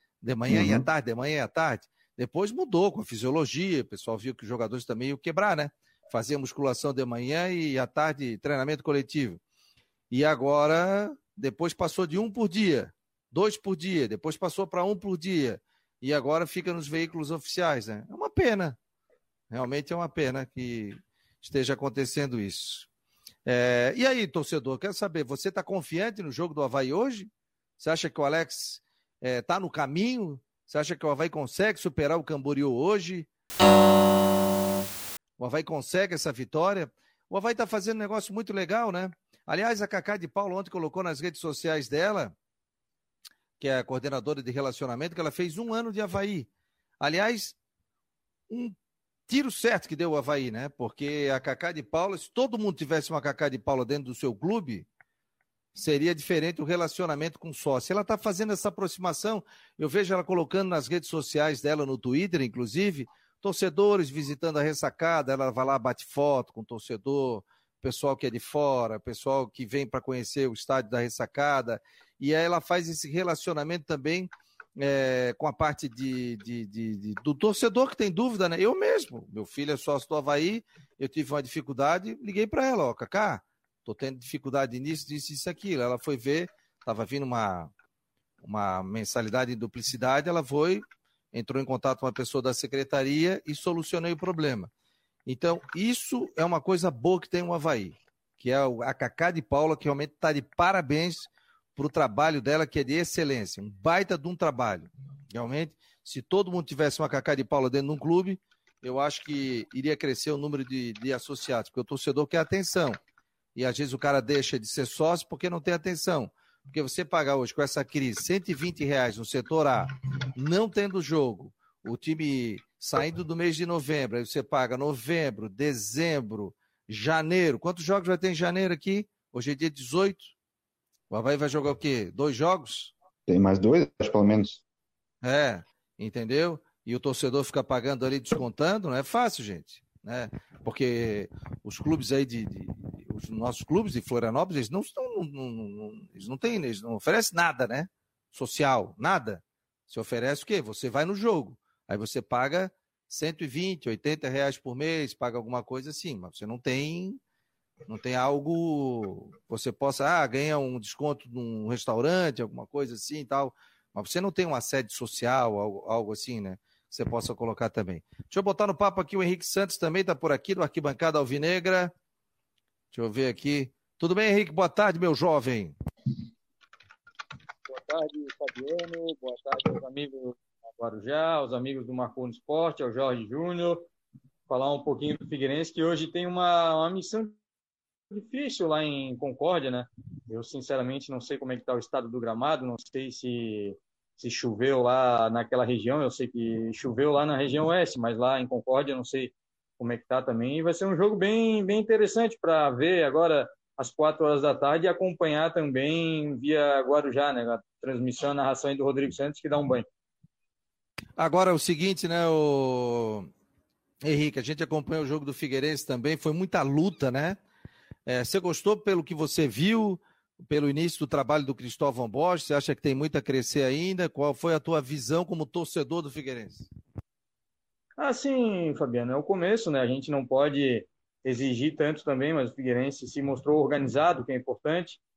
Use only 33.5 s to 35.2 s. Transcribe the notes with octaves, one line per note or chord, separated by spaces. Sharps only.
G2 F#3